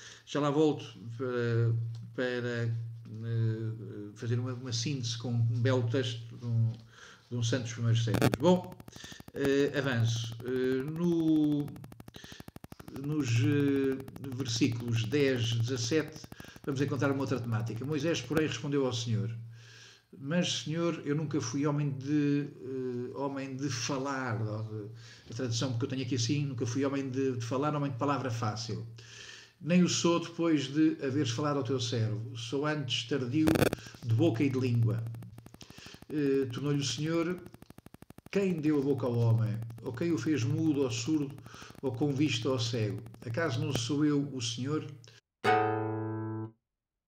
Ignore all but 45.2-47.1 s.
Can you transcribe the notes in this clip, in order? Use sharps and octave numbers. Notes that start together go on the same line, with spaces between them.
A2 G#4 A4 F#5